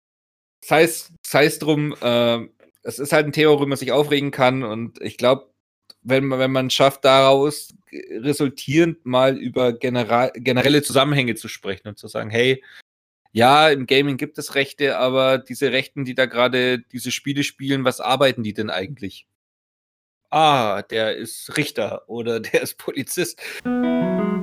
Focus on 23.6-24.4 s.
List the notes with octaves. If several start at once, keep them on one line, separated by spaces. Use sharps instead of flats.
B3
E4
F#3
G#3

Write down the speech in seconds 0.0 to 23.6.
sei es, drum, äh, es ist halt ein Thema, worüber man sich aufregen kann. Und ich glaube, wenn man, wenn man schafft, daraus resultierend mal über generelle Zusammenhänge zu sprechen und zu sagen, hey, ja, im Gaming gibt es Rechte, aber diese Rechten, die da gerade diese Spiele spielen, was arbeiten die denn eigentlich? Ah, der ist Richter oder der ist Polizist.